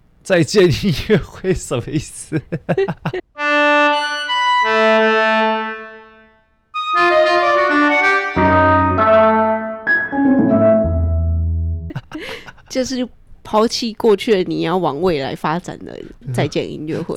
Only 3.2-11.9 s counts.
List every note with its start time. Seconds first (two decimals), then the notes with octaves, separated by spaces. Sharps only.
3.37 D4
3.92 F#6
4.28 B5
4.64 A3
4.99 A3
6.75 D#6
6.95 F4
7.11 D#5
7.25 F4
7.42 D5
7.56 F#4
7.70 D4
7.90 F#5
8.02 G4
8.36 F#2 D#4
8.98 A3 E5
9.87 G#6
10.12 C#4
10.25 C4
10.39 A2
10.51 E5
10.84 E2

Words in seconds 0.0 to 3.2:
再见音乐会什么意思？